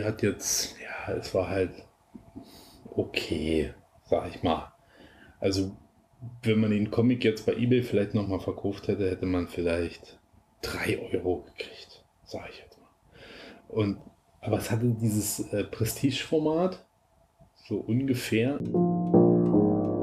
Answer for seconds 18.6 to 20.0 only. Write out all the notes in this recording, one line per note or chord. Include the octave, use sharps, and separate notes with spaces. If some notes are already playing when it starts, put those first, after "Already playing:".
Already playing: A#1 G#2
F3
A#1
G#2